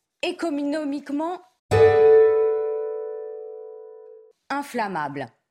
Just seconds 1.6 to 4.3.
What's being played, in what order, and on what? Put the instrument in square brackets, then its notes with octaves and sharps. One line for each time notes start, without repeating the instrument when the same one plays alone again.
[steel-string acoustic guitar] G#4 A4 B4 D5 F#5